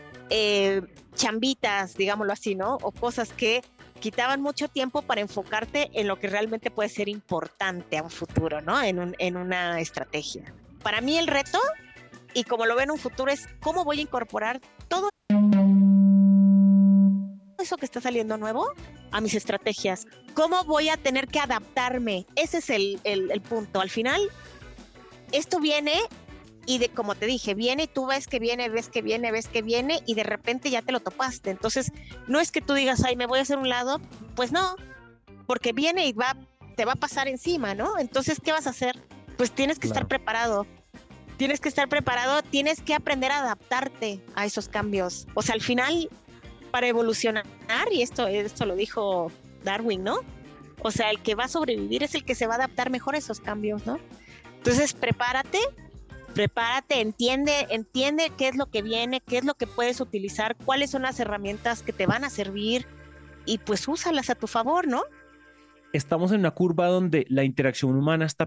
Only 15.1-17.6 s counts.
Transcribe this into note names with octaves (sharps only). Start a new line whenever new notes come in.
G#3
G3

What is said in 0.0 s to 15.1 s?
eh, chambitas, digámoslo así, ¿no? O cosas que quitaban mucho tiempo para enfocarte en lo que realmente puede ser importante a un futuro, ¿no? En, un, en una estrategia. Para mí el reto y como lo veo en un futuro es cómo voy a incorporar todo